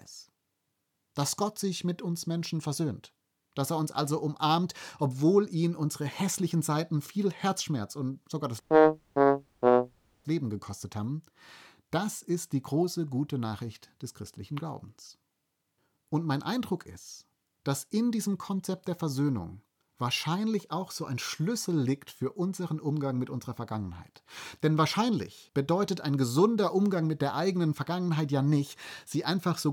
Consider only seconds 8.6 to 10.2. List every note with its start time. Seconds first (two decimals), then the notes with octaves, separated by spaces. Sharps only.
8.71 D#3
9.17 C#3
9.63 B2